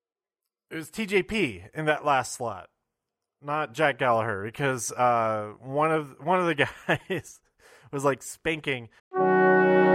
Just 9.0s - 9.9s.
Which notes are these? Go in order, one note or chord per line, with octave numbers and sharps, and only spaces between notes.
D#3 F#3 C#4 F#4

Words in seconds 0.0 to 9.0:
it was TJP in that last slot, not Jack Gallagher, because uh, one of one of the guys was like spanking.